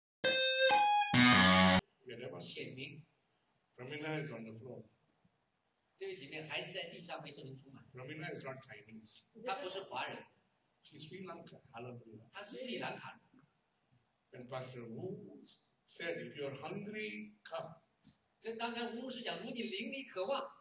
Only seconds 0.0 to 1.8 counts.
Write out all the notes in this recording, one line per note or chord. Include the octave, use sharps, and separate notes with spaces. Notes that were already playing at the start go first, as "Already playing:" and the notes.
C5
G#5
B2
F#2